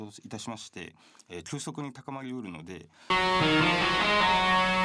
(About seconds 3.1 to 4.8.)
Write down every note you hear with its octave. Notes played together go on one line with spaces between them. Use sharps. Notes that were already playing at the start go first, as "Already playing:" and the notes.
Already playing: F#3
D#3
F3
F#3
G#3
F#3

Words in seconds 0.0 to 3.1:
いたしまして、えー、急速に高まりうるので、